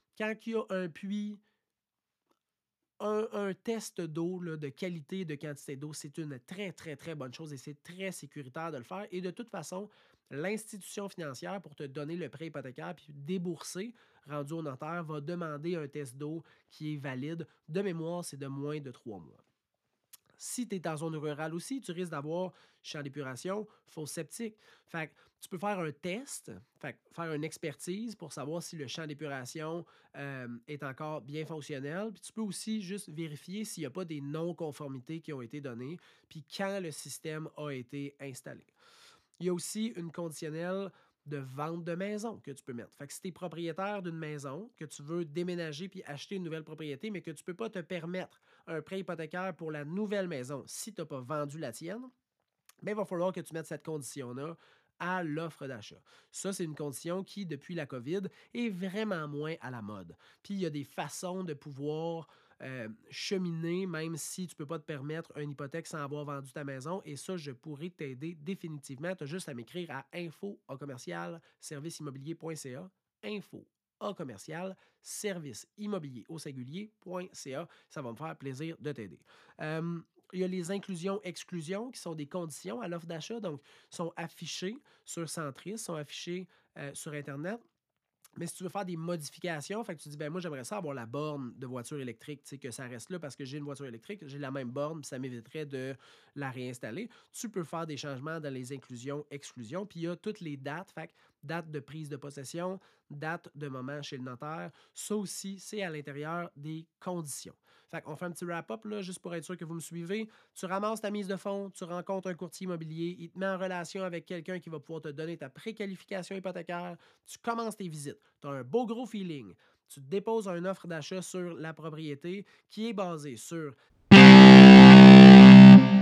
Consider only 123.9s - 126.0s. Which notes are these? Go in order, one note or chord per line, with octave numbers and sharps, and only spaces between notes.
G3 C4